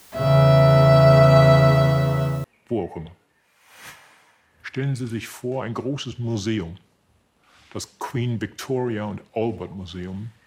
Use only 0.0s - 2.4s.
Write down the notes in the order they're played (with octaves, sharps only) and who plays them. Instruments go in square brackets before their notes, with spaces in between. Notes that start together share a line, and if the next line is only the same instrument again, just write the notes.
[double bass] E2 C#3 [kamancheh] E5